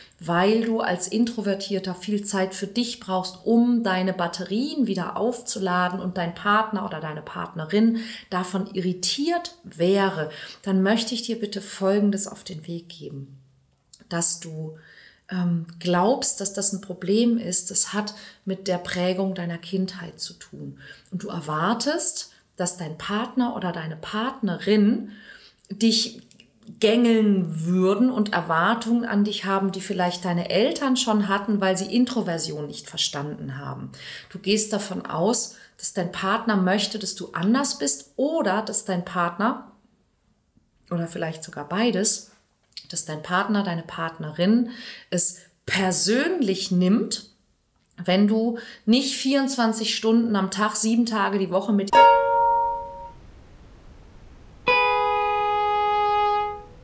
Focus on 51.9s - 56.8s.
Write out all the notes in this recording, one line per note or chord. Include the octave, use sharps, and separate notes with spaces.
A#4 C#5 A#5
G#4 B4